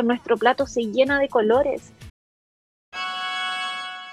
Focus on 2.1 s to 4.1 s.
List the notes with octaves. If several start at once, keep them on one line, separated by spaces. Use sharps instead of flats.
F#5 C#6 E6 F#6 G#6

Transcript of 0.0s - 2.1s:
Nuestro plato se llena de colores,